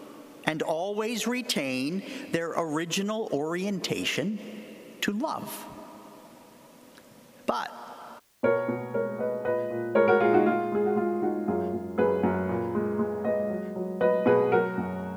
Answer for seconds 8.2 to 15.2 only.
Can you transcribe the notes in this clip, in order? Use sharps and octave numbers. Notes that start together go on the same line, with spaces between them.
B2 A#4 C#5
B2
G#3 A#4 C#5
G#3 B4 D#5
A#2 B4 D#5
A#2
G#3 A#4 C#5
F#4 A#4
A#2 F4 G#4
D#4 F#4
G#3 F4
G#3 G#4
F#4
G#3 F4
G#3 D#4 F#4
F#2 F4 G#4
F#2
F#2 G#4 B4
F#2
A#2
G#3
G#3
G#3 B4 D#5
F#3
F#3
F#3 B4 D#5
B2 G#4 B4
F#3 F#4 A#4
F#2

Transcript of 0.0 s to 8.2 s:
and always retain their original orientation to love. But